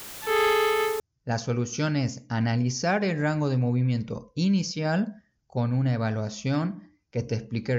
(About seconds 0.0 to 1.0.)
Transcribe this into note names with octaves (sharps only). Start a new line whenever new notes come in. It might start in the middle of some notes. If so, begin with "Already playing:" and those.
G#4 A4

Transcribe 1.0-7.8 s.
La solución es analizar el rango de movimiento inicial con una evaluación que te expliqué